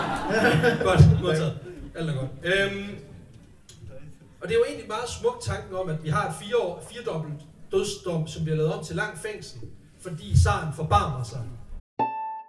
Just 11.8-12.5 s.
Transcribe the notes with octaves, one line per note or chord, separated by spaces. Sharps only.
A5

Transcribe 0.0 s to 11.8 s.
godt, modtaget. Alt er godt. Øhm, og det er jo egentlig meget smuk tanken om, at vi har et fire år, firedobbelt dødsdom, som bliver lavet om til lang fængsel, fordi Saren forbarmer sig.